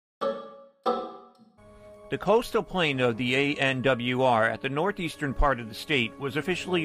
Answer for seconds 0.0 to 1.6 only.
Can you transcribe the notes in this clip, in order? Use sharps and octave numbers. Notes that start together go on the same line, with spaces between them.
C#4 D4 A4 C#5
B3 E4 G4 G#4 C5 E5